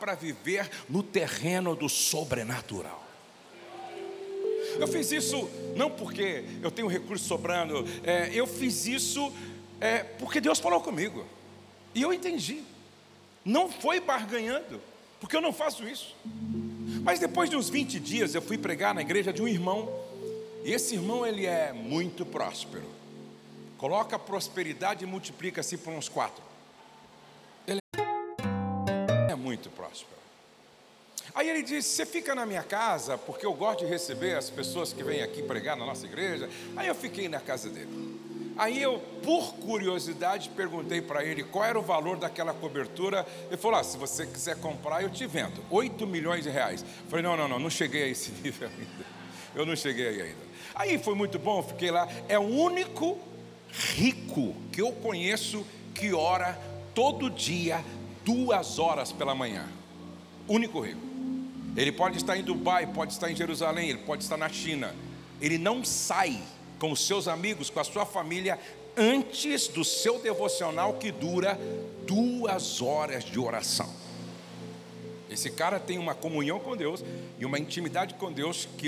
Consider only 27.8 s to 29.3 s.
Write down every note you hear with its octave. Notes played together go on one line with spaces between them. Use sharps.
F4 G#4
G2 C4
G3
A#2 D5 D#5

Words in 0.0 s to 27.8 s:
para viver no terreno do sobrenatural. Eu fiz isso não porque eu tenho recurso sobrando, é, eu fiz isso é, porque Deus falou comigo. E eu entendi. Não foi barganhando, porque eu não faço isso. Mas depois de uns 20 dias eu fui pregar na igreja de um irmão, e esse irmão ele é muito próspero. Coloca prosperidade e multiplica-se por uns quatro. Ele